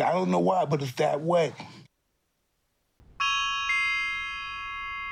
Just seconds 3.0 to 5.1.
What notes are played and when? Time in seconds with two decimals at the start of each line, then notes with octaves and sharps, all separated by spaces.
3.20 C#6 E6 G#6 D#7 F7 G7
3.69 C7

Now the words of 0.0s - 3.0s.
I don't know why, but it's that way.